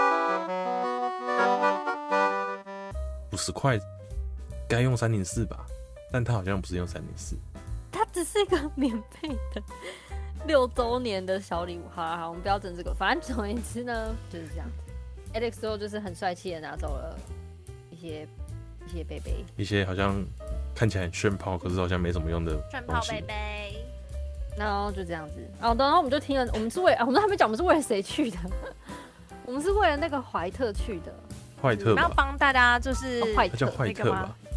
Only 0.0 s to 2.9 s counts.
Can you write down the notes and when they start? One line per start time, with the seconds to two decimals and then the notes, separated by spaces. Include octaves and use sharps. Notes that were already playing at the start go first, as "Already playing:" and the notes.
Already playing: C#4 G4 B4
0.10 E4
0.28 F#3
0.47 F#3
0.65 B3
0.83 F#4
1.01 F#4
1.20 B3
1.27 D5
1.38 G3 A#4 C#5
1.56 D4
1.62 G4 B4
1.74 F#4
1.86 F#4 A#4
1.93 D4
2.10 G3 G4 B4
2.29 G3
2.47 G3
2.65 G3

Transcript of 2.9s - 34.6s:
五十块该用三零四吧。但他好像不是用三零四，它只是一个免费的六周年的小礼物。好了好，我们不要整这个。反正总而言之呢，就是这样子。Alex 之后就是很帅气的拿走了 一些一些杯杯，一些好像看起来很炫炮，可是好像没什么用的炫炮杯杯。然后就这样子，然后然后我们就听了，我们是为啊，我们还没讲我们是为了谁去的，我们是为了那个怀特去的。怀特，然后帮大家就是怀特叫怀特